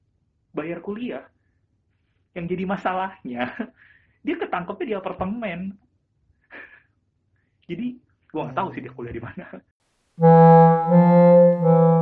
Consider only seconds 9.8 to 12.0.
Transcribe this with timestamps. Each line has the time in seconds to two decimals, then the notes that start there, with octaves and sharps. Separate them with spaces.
10.20 E3
10.87 F3
11.56 E3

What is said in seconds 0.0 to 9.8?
bayar kuliah. Yang jadi masalahnya dia ketangkepnya di apartemen. Jadi gua nggak tahu sih dia kuliah di mana.